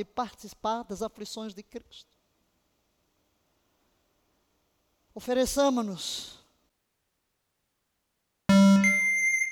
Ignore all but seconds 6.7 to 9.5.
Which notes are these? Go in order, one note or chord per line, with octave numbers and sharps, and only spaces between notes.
G3
C7